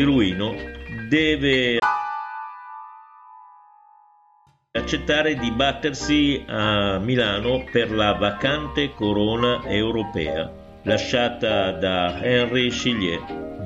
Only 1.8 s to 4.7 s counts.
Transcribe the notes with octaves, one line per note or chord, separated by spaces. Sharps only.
G#5 A5 B5 D6 D#6 F#6